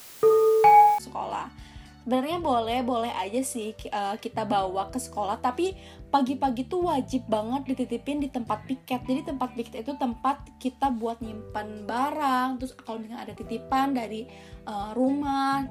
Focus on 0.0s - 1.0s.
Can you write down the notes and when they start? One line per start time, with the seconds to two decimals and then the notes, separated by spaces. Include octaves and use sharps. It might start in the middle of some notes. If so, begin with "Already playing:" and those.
0.23 A4
0.64 G#5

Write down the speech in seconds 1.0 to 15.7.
sekolah sebenarnya boleh boleh aja sih uh, kita bawa ke sekolah tapi pagi-pagi tuh wajib banget dititipin di tempat piket. Jadi tempat piket itu tempat kita buat nyimpan barang terus kalau misalnya ada titipan dari uh, rumah